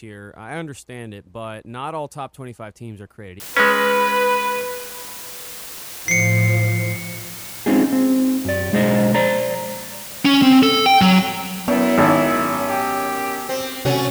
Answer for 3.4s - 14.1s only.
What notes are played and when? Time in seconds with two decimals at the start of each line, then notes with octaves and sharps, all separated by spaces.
3.57 G#3 C#4 B4
6.08 A2 F3 C7 C#7
7.66 G#3 C4 C#4 D#4 F4 G#4
7.93 C4
8.45 F#2 D5
8.73 B1 G#3 G#4 C5 D5 D#5
9.14 C5 D5 A#5
10.25 C#4
10.42 C4
10.63 A4
10.86 G5
11.02 F#3
11.68 F#2 B3 E4
11.98 G#1
12.68 G4
13.49 C4
13.85 C3 F#3 A3 C#4 F#4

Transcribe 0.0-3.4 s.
here, I understand it, but not all top 25 teams are created